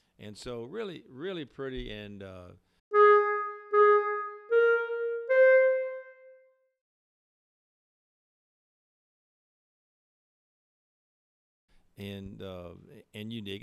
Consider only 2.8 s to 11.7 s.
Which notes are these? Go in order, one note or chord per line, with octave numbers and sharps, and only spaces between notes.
G#4
G#4
A#4
C5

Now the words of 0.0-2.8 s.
And so, really, really pretty and uh,